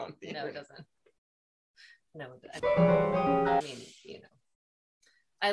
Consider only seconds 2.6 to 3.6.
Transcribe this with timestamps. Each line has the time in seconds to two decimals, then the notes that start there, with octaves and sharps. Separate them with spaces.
2.63 B4 C#5 D5 E5
2.76 E3 F3 G3 G#4 C#5 D5
2.87 G3 F#4 A4 C5 C#5
3.12 G4 G#4 C#5 G5 D#6
3.26 C#4
3.45 F5 G5 G#5 A#5 E6 F#6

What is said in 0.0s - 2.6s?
on the No, it doesn't. No, I